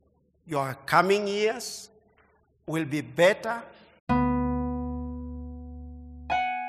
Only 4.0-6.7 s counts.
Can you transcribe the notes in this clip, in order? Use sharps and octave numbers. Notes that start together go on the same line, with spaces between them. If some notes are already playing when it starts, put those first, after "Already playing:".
D2 B3
F#5 G#5